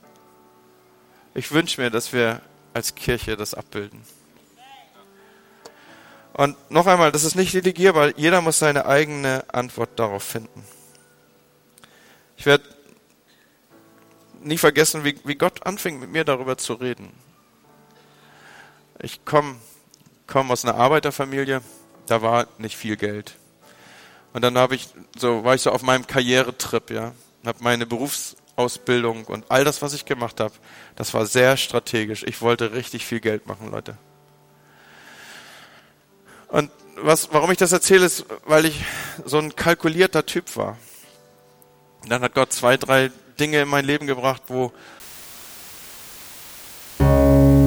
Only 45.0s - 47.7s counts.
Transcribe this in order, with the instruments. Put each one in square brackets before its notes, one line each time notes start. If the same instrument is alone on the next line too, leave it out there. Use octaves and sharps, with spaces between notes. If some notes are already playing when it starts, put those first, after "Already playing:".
[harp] C#2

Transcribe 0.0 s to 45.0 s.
Ich wünsche mir, dass wir als Kirche das abbilden. Und noch einmal, das ist nicht delegierbar. Jeder muss seine eigene Antwort darauf finden. Ich werde nie vergessen, wie, wie Gott anfing, mit mir darüber zu reden. Ich komme komm aus einer Arbeiterfamilie, da war nicht viel Geld. Und dann habe ich so war ich so auf meinem Karrieretrip, ja, habe meine Berufsausbildung und all das, was ich gemacht habe, das war sehr strategisch. Ich wollte richtig viel Geld machen, Leute. Und was, warum ich das erzähle, ist, weil ich so ein kalkulierter Typ war. Und dann hat Gott zwei, drei Dinge in mein Leben gebracht, wo,